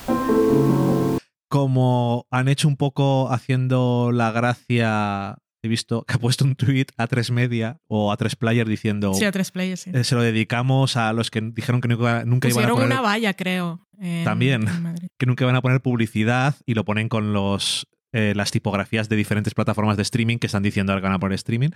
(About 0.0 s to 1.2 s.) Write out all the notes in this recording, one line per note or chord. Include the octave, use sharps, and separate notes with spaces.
C4 E4
A3
C#3
F#3
C4